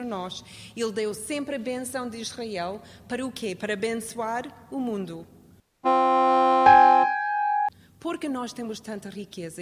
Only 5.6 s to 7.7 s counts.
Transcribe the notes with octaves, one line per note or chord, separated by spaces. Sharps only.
C4 F4
G5 G#5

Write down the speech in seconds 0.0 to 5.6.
nós. Ele deu sempre a benção de Israel para o quê? Para abençoar o mundo